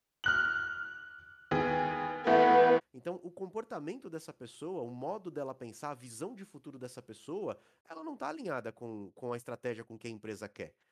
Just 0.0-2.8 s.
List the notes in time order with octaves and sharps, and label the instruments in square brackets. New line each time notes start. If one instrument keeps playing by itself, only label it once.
[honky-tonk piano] F6 F#6 F#7
D#2 B3 G#4
[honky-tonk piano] A1 E3 A3 [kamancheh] B3